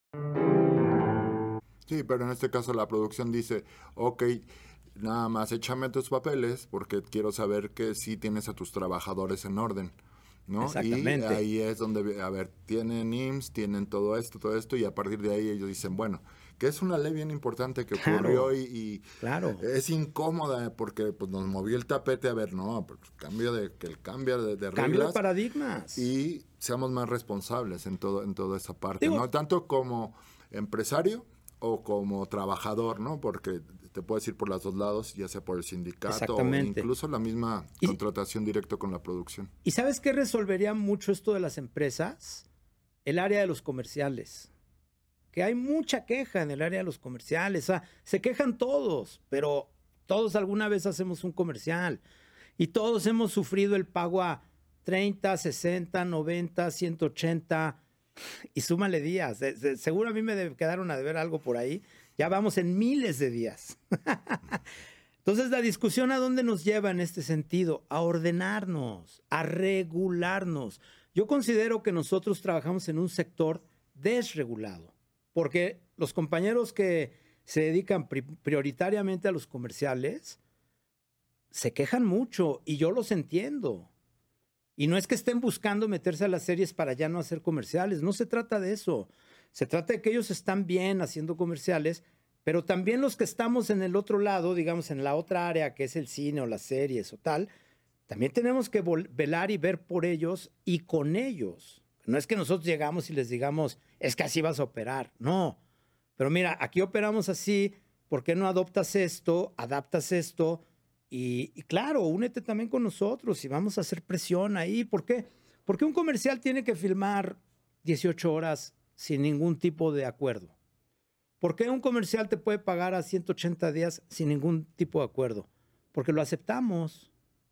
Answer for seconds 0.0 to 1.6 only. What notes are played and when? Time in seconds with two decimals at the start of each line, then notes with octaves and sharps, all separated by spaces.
0.13 D3
0.35 C#3 E3 G3 C4
0.77 A#2
0.84 A2
0.92 G#2
1.00 A2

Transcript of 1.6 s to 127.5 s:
Sí, pero en este caso la producción dice, ok, nada más échame tus papeles porque quiero saber que sí tienes a tus trabajadores en orden. ¿no? Exactamente. Y ahí es donde, a ver, tienen IMSS, tienen todo esto, todo esto, y a partir de ahí ellos dicen, bueno, que es una ley bien importante que ocurrió y, claro. es incómoda porque pues, nos movió el tapete, a ver, no, cambio de, que el cambio de, de reglas. Cambio de paradigmas. Y seamos más responsables en, todo, en toda esa parte, ¿no? Tanto como empresario, o como trabajador, ¿no? Porque te puedes ir por los dos lados, ya sea por el sindicato o incluso la misma contratación directa con la producción. ¿Y sabes qué resolvería mucho esto de las empresas? El área de los comerciales. Que hay mucha queja en el área de los comerciales. Se quejan todos, pero todos alguna vez hacemos un comercial. Y todos hemos sufrido el pago a 30, 60, 90, 180 y súmale días. seguro a mí me quedaron a deber algo por ahí. Ya vamos en miles de días. Entonces, la discusión a dónde nos lleva en este sentido? A ordenarnos, a regularnos. Yo considero que nosotros trabajamos en un sector desregulado, porque los compañeros que se dedican prioritariamente a los comerciales se quejan mucho y yo los entiendo. Y no es que estén buscando meterse a las series para ya no hacer comerciales, no se trata de eso. Se trata de que ellos están bien haciendo comerciales, pero también los que estamos en el otro lado, digamos en la otra área que es el cine o las series o tal, también tenemos que velar y ver por ellos y con ellos. No es que nosotros llegamos y les digamos, es que así vas a operar. No. Pero mira, aquí operamos así, ¿por qué no adoptas esto, adaptas esto? Y, claro, únete también con nosotros y vamos a hacer presión ahí. ¿Por qué? Porque un comercial tiene que filmar 18 horas sin ningún tipo de acuerdo. ¿Por qué un comercial te puede pagar a 180 días sin ningún tipo de acuerdo? Porque lo aceptamos.